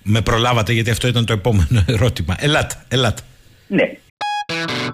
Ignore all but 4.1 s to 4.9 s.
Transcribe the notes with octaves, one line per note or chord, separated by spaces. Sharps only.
G#5
E3
B2 D3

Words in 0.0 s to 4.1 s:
Με προλάβατε γιατί αυτό ήταν το επόμενο ερώτημα. Ελάτε, ελάτε. Ναι.